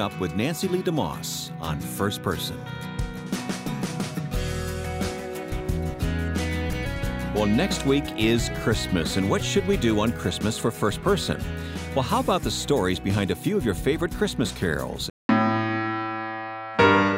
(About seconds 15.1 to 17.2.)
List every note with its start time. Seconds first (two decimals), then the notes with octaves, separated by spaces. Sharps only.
15.29 A2
16.79 G2 A#4